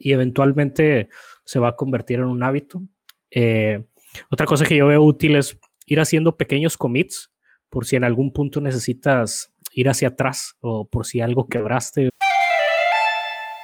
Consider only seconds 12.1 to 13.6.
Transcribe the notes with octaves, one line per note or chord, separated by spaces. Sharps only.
G5
F5
F5
E5
D5
E5
F5
A5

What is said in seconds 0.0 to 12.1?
y eventualmente se va a convertir en un hábito. Eh, otra cosa que yo veo útil es ir haciendo pequeños commits por si en algún punto necesitas ir hacia atrás o por si algo quebraste